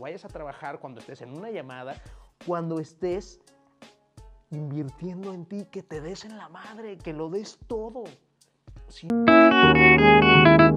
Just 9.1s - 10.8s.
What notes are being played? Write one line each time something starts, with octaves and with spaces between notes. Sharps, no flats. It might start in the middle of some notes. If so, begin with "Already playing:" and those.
Already playing: A#3
C#4 E4
F#4
D#2
F#4
G#3 G#4
F#4
D#3
E4
E4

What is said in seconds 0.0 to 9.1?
vayas a trabajar, cuando estés en una llamada, cuando estés invirtiendo en ti, que te des en la madre, que lo des todo. Si